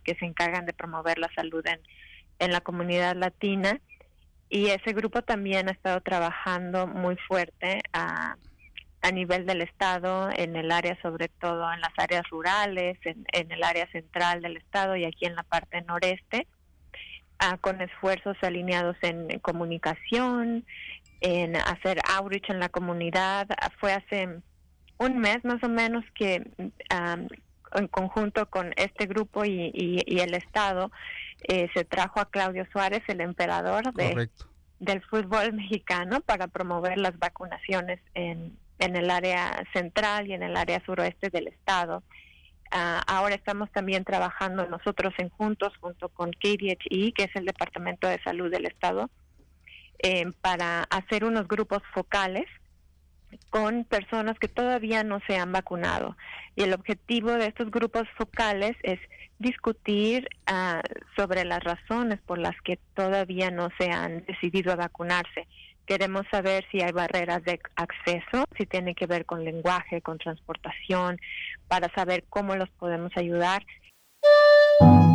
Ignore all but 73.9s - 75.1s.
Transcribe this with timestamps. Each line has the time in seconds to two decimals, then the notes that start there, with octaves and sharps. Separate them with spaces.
74.23 D5
74.80 G2 E3 B3 G#5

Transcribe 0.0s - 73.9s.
que se encargan de promover la salud en, en la comunidad latina y ese grupo también ha estado trabajando muy fuerte a, a nivel del estado, en el área sobre todo en las áreas rurales, en, en el área central del estado y aquí en la parte noreste con esfuerzos alineados en, comunicación, en hacer outreach en la comunidad. Fue hace un mes más o menos que en conjunto con este grupo y, y, el Estado eh, se trajo a Claudio Suárez, el emperador de, del fútbol mexicano, para promover las vacunaciones en, en el área central y en el área suroeste del Estado. Ah, ahora estamos también trabajando nosotros en juntos, junto con KDHE, que es el Departamento de Salud del Estado, eh, para hacer unos grupos focales con personas que todavía no se han vacunado. Y el objetivo de estos grupos focales es discutir ah, sobre las razones por las que todavía no se han decidido a vacunarse Queremos saber si hay barreras de acceso, si tiene que ver con lenguaje, con transportación, para saber cómo los podemos ayudar.